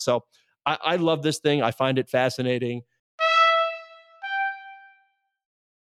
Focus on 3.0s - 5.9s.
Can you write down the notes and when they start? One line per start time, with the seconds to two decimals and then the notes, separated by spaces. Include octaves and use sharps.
3.20 E5
4.23 G5